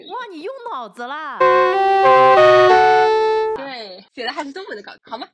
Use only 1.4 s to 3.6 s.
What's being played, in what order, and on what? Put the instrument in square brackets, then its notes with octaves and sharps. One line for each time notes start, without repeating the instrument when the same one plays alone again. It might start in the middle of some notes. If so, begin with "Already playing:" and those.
Already playing: [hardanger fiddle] F#4 [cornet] C5
[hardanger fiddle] G4
[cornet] C5
[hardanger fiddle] F#4 [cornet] D#5
[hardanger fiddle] A4 [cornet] F#5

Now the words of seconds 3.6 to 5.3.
对，写的还是中文的稿子，好吗？